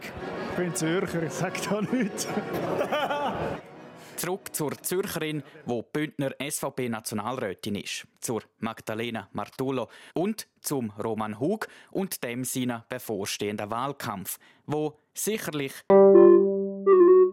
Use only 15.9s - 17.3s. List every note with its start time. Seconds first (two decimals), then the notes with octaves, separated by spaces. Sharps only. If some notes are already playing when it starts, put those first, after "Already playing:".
Already playing: G3
16.14 F4
16.86 G4
16.93 F#4
17.00 F4
17.08 F#4